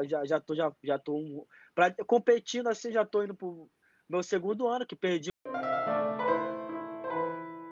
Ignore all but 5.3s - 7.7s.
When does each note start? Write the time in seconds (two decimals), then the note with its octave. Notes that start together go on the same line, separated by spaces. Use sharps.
5.45 C4
5.54 F5
5.63 E5
5.73 F5
5.86 A3 D5
6.19 B4
6.28 E4 C5
6.69 E4
7.04 C5
7.10 E3 B4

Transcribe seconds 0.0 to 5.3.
já, já tô, já, já tô um, pra, competindo assim, já tô indo pro meu segundo ano, que perdi